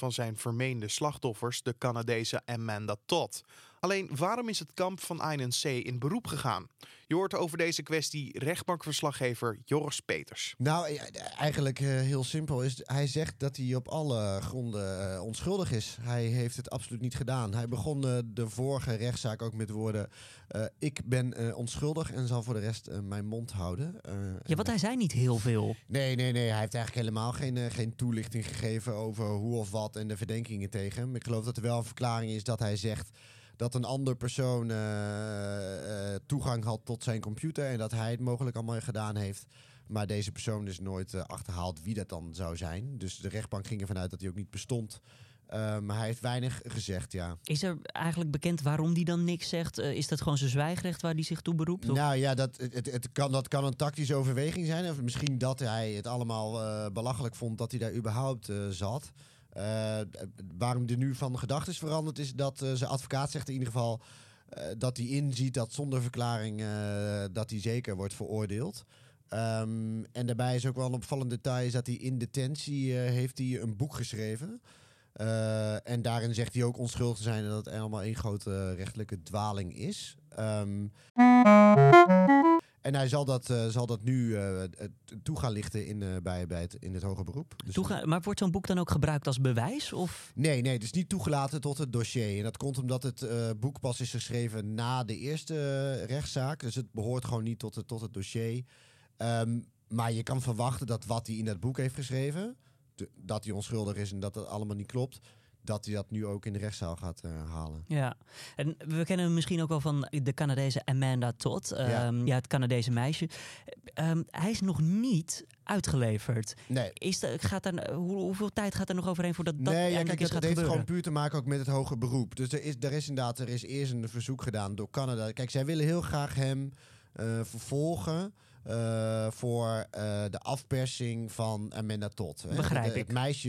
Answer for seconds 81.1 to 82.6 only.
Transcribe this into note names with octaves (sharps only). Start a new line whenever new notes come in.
B3
G#3
C#3
F4
F#3
C#4
E4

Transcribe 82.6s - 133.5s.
en hij zal dat, eh, zal dat nu het- toe gaan lichten in, eh, bij, bij het, in het hoger beroep. Dus Toega- maar wordt zo'n boek dan ook gebruikt als bewijs? Of? Nee, nee, het is niet toegelaten tot het dossier. En dat komt omdat het boek pas is geschreven na de eerste rechtszaak. Dus het behoort gewoon niet tot het, tot het dossier. Ehm, maar je kan verwachten dat wat hij in dat boek heeft geschreven, dat hij onschuldig is en dat het allemaal niet klopt, dat hij dat nu ook in de rechtszaal gaat eh, halen. Ja, en we kennen hem misschien ook wel van de Canadese Amanda Todd. Ja. Ehm, ja. het Canadese meisje. Ehm, hij is nog niet uitgeleverd. Nee, Is dat, gaat er, hoe, hoeveel tijd gaat er nog overheen voordat dat nee, ja, eindelijk kijk, eens dat, gaat dat heeft gewoon puur te maken ook met het hoger beroep. Dus er is, er is inderdaad, er is eerst een verzoek gedaan door Canada. Kijk, zij willen heel graag hem eh, vervolgen eh, voor eh, de afpersing van Amanda Todd. Begrijp De- ik. Het meisje